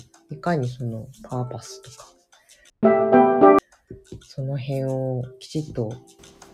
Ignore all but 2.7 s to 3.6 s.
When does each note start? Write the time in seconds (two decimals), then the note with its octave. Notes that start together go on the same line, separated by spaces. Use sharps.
2.83 A3 G4 E5 G5
3.12 B3 G4 B4 E5 G5
3.41 D4 G4 E5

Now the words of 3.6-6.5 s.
その辺をきちっと